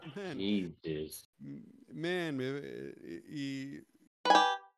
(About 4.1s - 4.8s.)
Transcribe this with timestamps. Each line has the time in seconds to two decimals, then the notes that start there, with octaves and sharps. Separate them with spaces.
4.25 B4
4.30 G#5
4.35 G4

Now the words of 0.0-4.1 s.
oh. Man, Jesus. man, eh, y, y-